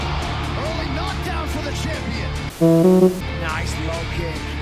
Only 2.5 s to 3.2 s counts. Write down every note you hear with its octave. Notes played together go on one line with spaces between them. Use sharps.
E3
F#3
F#3